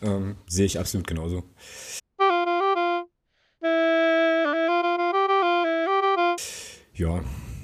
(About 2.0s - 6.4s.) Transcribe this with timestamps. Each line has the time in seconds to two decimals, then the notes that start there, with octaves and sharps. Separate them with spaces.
2.20 G4
2.30 F4
2.46 F4
2.60 G4
2.75 F4
3.63 E4
4.45 D4
4.53 E4
4.68 F4
4.82 F4
4.97 F4
5.13 G4
5.28 G4
5.42 F4
5.64 E4
5.86 G4
6.01 G4
6.16 F4